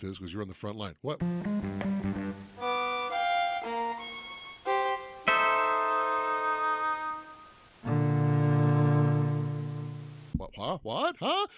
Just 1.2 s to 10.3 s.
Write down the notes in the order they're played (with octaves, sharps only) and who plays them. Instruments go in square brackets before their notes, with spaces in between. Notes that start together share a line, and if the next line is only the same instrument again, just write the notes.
[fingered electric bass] F3
G#3
G2
G3
G2
G2
[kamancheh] B3 D6
F5 G5
A#3 A#5
C#6
G4 C5
[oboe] D#4 [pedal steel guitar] A4 C5 E5
[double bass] A#2 D3